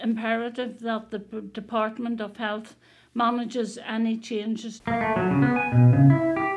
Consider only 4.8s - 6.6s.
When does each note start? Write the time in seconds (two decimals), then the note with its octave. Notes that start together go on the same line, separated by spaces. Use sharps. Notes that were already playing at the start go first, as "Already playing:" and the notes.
4.87 A#3
5.01 A3
5.16 F#3
5.31 C#3
5.42 B3
5.56 G#5
5.72 B2
5.93 C#3
6.10 E4
6.36 G4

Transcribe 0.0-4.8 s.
imperative that the Department of Health manages any changes